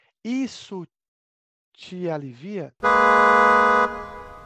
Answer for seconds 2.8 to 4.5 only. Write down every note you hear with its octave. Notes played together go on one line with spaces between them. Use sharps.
G#3 A#3 G#4 B4